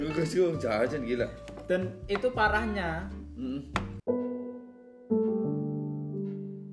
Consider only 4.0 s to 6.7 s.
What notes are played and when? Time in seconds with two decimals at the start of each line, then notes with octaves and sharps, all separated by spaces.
4.07 B3 B4
5.10 A3 A4
5.27 G3 G4
5.44 D3 D4
6.13 G3